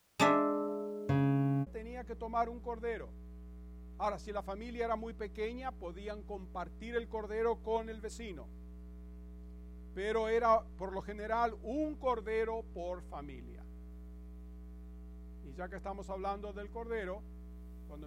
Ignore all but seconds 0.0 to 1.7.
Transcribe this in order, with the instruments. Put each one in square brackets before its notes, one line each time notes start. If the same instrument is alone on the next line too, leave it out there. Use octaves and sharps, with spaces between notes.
[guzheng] G#3 D4 E5
[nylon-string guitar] C#3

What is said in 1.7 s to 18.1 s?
tenía que tomar un cordero. Ahora, si la familia era muy pequeña, podían compartir el cordero con el vecino pero era por lo general un cordero por familia. Y ya que estamos hablando del cordero, cuando